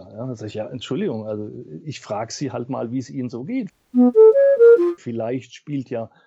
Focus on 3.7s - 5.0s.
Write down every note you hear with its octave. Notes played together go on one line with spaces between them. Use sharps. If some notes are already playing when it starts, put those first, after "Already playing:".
B3
A4
C#5
A#4
F4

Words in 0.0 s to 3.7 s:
Ja, dann sage ich, ja, Entschuldigung, also ich frage Sie halt mal, wie es Ihnen so geht.